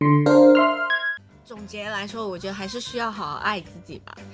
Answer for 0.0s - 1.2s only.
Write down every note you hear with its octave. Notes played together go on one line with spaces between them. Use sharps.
D3 C6
D4 A#4 C5 F5
E5 C6 F6
G#6